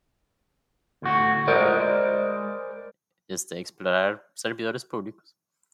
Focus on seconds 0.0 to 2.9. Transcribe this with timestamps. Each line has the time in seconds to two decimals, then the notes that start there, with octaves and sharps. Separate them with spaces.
1.02 D2 A2 F#4
1.48 G#3 A#4 C5 D5